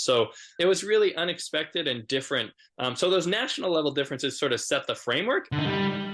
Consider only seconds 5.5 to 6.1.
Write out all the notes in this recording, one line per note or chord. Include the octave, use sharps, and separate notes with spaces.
D3
D#4
G3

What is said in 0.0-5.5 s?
So it was really unexpected and different. Um, so those national level differences sort of set the framework.